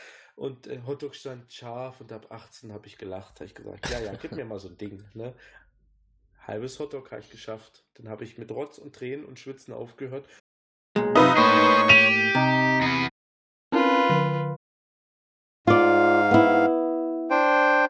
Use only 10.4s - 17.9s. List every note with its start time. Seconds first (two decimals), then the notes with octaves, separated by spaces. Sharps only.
10.96 B1 A#2 G#3
11.15 F#2 C3 D#4 F4 B4 E5 D#6
11.37 A2 A#3 G#4 C5 C#5 C#6
11.89 G4 D#7 F7
12.35 C3 D#4
12.81 E2 B3
13.72 C4 C#4 F4 A#4 B4
14.10 D3
15.67 G#2 F4 D5 F5
16.31 B3 E4
17.30 D4 C5 G5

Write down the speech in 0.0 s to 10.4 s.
Und äh, Hotdog-Stand scharf und ab 18 habe ich gelacht, habe ich gesagt, ja, ja, gib mir mal so ein Ding. Ne? Halbes Hotdog habe ich geschafft. Dann habe ich mit Rotz und Tränen und Schwitzen aufgehört.